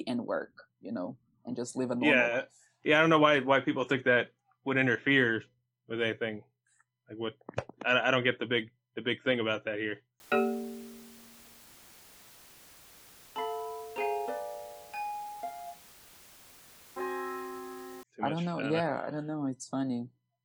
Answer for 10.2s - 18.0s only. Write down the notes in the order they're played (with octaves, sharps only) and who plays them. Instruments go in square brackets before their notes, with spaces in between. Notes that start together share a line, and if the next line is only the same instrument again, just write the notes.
[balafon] A#3 G4 A4 D5
[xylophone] A4 F5 [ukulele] A5 B5
[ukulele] G#4 C5 [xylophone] F5 G#5 A#5
[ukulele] B4 D5
[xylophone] G#5
[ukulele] F5
[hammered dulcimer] C4 D#5 G#5 [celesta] F#4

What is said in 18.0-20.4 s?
I don't know. Uh, yeah, I don't know. It's funny.